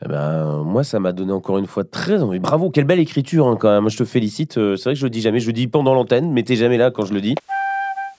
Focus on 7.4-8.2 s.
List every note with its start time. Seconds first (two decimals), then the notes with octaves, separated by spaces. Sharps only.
7.49 G5
7.95 G5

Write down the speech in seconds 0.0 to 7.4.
Eh ben, moi, ça m'a donné encore une fois très envie. Bravo, quelle belle écriture hein, quand même. Je te félicite. Euh, c'est vrai que je le dis jamais. Je le dis pendant l'antenne, mais t'es jamais là quand je le dis.